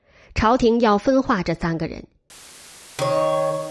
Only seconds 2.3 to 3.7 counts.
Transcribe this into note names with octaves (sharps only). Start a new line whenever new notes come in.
D#3 C#5